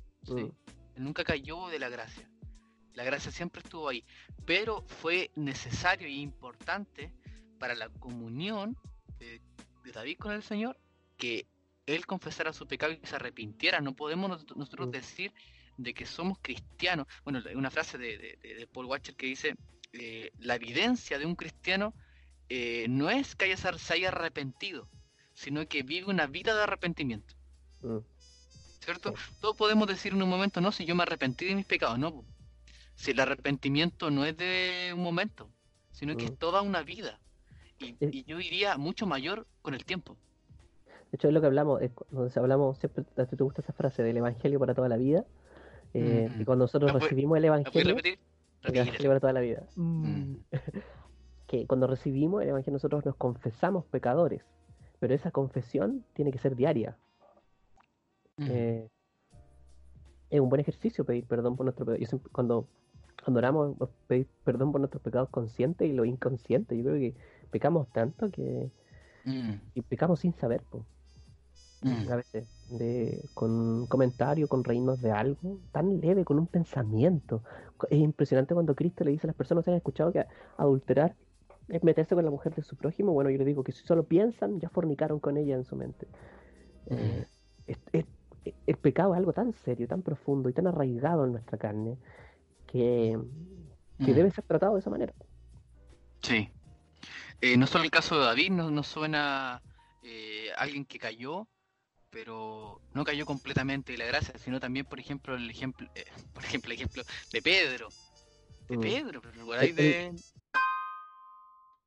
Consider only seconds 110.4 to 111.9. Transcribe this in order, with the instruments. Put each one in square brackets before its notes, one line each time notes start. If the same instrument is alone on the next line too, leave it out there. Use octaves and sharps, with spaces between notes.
[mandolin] C6 D#6 G6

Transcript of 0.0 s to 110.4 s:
¿sí? Mm. Él nunca cayó de la gracia. La gracia siempre estuvo ahí. Pero fue necesario y importante para la comunión de, de David con el Señor que él confesara su pecado y se arrepintiera. No podemos nos- nosotros Mm. decir de que somos cristianos. Bueno, hay una frase de, de- Paul Watcher que dice, eh, la evidencia de un cristiano eh, no es que haya, se haya arrepentido, sino que vive una vida de arrepentimiento. Mm. ¿Cierto? Todos podemos decir en un momento, no, si yo me arrepentí de mis pecados, no. Si el arrepentimiento no es de un momento, sino que Mm. es toda una vida. Y, Eh. y yo diría mucho mayor con el tiempo. De hecho, es lo que hablamos, es hablamos, siempre te gusta esa frase del Evangelio para toda la vida. Eh, Mm. Y cuando nosotros ¿La puede- recibimos el ¿La puedes Evangelio, repetir? el Repetir Evangelio para toda la vida. Mm. Que cuando recibimos el Evangelio nosotros nos confesamos pecadores, pero esa confesión tiene que ser diaria. Mm. Eh, es un buen ejercicio pedir perdón por nuestro pecado. Yo siempre- cuando, cuando oramos, pedir perdón por nuestros pecados conscientes y los inconscientes. Yo creo que pecamos tanto que Mm. y pecamos sin saber, po. Mm. a veces, de, con un comentario, con reírnos de algo tan leve, con un pensamiento. Es impresionante cuando Cristo le dice a las personas que han escuchado que adulterar es meterse con la mujer de su prójimo. Bueno, yo le digo que si solo piensan, ya fornicaron con ella en su mente. Eh, es- es- es- el pecado es algo tan serio, tan profundo y tan arraigado en nuestra carne que, que Mm. debe ser tratado de esa manera. Sí. Eh, no solo el caso de David, nos no suena eh, alguien que cayó, pero no cayó completamente de la gracia, sino también, por ejemplo, el ejemplo, eh, por ejemplo, el ejemplo de Pedro. De Mm. Pedro, pero por ahí de,